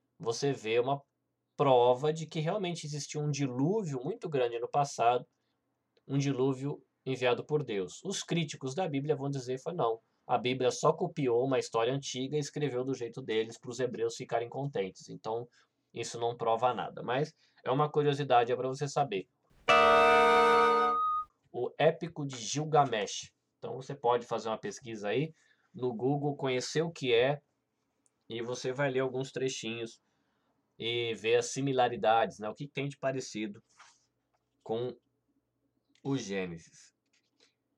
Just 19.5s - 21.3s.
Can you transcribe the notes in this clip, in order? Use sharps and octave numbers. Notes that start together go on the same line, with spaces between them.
A3 D4 A#4 D5 E5 F#5 D#6